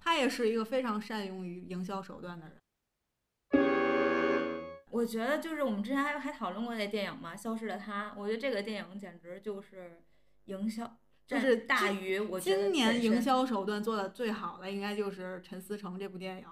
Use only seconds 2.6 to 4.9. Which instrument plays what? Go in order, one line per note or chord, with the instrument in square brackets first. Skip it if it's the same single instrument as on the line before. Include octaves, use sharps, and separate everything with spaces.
[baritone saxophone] E2 [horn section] F3 G#4 C#5 [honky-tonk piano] C#4 [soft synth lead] G4